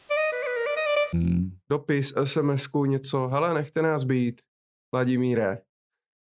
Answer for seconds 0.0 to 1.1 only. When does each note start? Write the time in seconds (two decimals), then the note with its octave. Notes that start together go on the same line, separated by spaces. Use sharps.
0.10 D5
0.17 D#5
0.32 B4
0.43 D5
0.47 B4
0.56 A#4
0.66 D5
0.77 D#5
0.86 D5
0.96 D5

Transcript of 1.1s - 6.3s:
dopis, sms něco, hele, nechte nás být, Vladimíre.